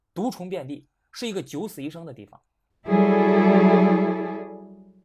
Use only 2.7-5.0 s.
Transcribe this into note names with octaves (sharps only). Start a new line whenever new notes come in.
F#3 G3 E4 G#4 A4 D5